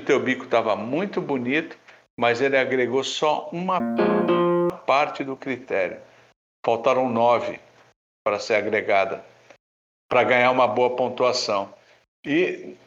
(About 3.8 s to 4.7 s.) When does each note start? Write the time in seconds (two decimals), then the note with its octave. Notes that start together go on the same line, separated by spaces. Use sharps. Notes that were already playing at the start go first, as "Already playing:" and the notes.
Already playing: A#2
3.98 F3 G#3
4.29 F3